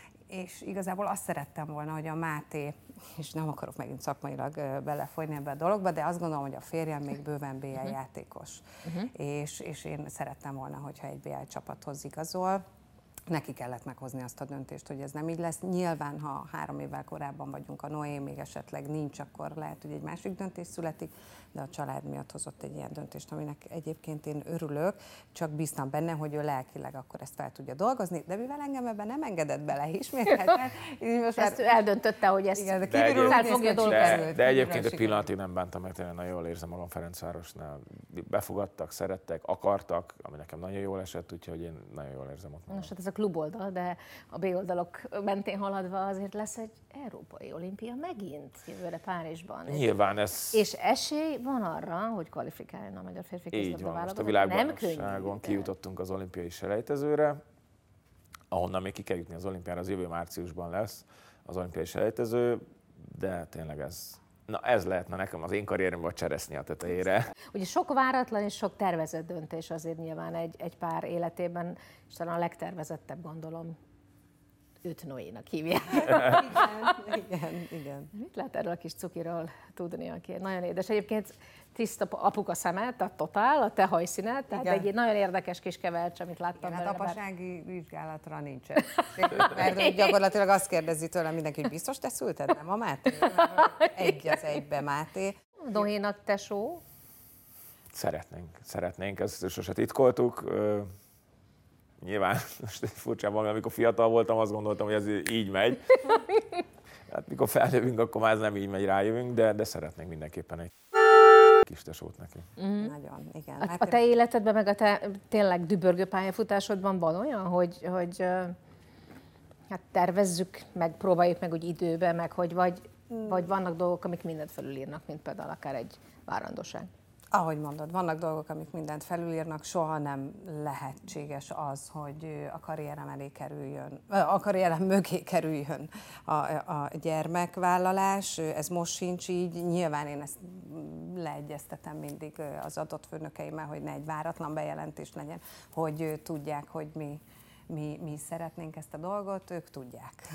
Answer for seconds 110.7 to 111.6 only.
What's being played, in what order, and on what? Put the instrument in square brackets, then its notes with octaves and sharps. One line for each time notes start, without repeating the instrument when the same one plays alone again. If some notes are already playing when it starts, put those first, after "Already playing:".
[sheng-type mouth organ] G4 A4 F6